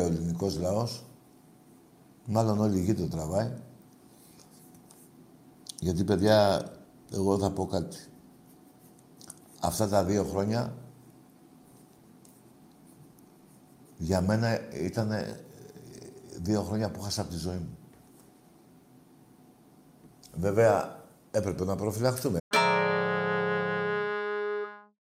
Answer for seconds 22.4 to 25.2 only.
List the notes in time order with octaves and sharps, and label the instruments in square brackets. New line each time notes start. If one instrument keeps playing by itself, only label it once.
[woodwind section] A2 D3 F3 [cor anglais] G#3 [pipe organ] G#4 [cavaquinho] D5 E5 A#5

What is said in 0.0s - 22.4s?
ελληνικός λαός. Μάλλον όλη η γη το τραβάει. Γιατί, παιδιά, εγώ θα πω κάτι. Αυτά τα δύο χρόνια για μένα ήταν δύο χρόνια που χάσα από τη ζωή μου. Βέβαια, έπρεπε να προφυλαχτούμε.